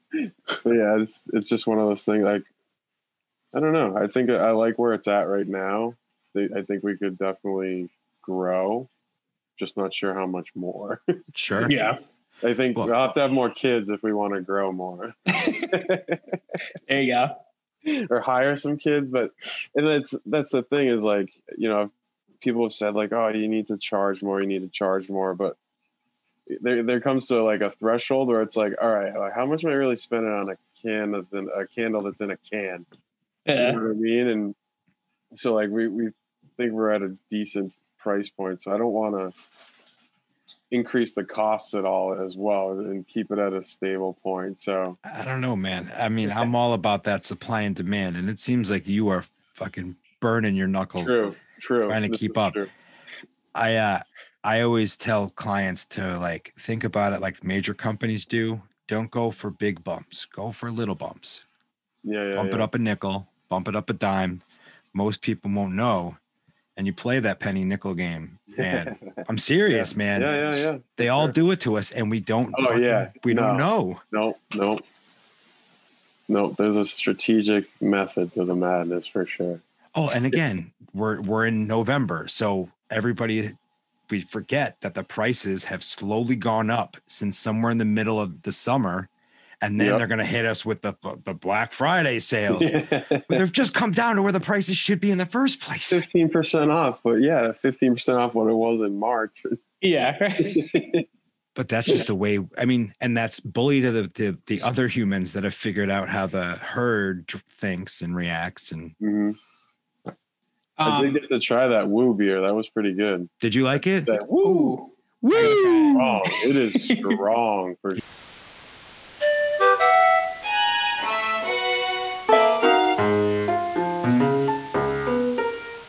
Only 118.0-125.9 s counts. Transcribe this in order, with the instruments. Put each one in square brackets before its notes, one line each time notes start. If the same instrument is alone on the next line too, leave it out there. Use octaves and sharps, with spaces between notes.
[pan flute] D5
[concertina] G4 [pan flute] B4
[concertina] E5 [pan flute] F#5
[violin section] G#5 A#5 F#6
A3 E5
F#4 B4 F#5
[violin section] A#3 B4 D6 [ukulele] A4 E5
[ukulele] D#4 F#4 A#4 [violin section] F5 F6
[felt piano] G#2
F4
F3
B2
C#3
A5
C#2
B3
A#4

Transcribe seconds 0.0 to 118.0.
But yeah, it's it's just one of those things. Like, I don't know. I think I like where it's at right now. I think we could definitely grow. Just not sure how much more. Sure. Yeah. I think Well- we'll have to have more kids if we want to grow more, There you go. or hire some kids. But and that's that's the thing is like you know people have said like oh you need to charge more, you need to charge more, but there there comes to like a threshold where it's like all right, like, how much am I really spending on a can that's in a candle that's in a can? yeah. You know what I mean? And so like we we think we're at a decent price point, so I don't want to increase the costs at all as well and keep it at a stable point. So I don't know, man. I mean, I'm all about that supply and demand, and it seems like you are fucking burning your knuckles. true, true. Trying to This keep up. true. I uh I always tell clients to like think about it like major companies do. Don't go for big bumps. Go for little bumps. Yeah, yeah. bump yeah. it up a nickel, bump it up a dime. Most people won't know. And you play that penny nickel game. And I'm serious, man. Yeah, yeah, yeah. They all sure. do it to us and we don't Oh, fucking- yeah. we don't know. No, no, no. There's a strategic method to the madness for sure. Oh, and again, we're we're in November, so everybody we forget that the prices have slowly gone up since somewhere in the middle of the summer, and then Yep. they're going to hit us with the the Black Friday sales. But they've just come down to where the prices should be in the first place. Fifteen percent off, but yeah, fifteen percent off what it was in March. Yeah. But that's just the way. I mean, and that's bully to the, the the other humans that have figured out how the herd thinks and reacts. And Mhm. I did Um, get to try that woo beer. That was pretty good. did you like it? That woo. ooh, Woo! Oh, it is strong for sure.